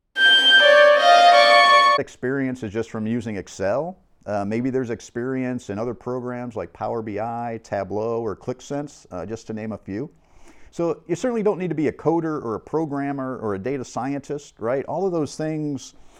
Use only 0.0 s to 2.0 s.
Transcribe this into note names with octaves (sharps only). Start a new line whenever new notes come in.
G6
C#5 D5
D#5 F5
D5 C#6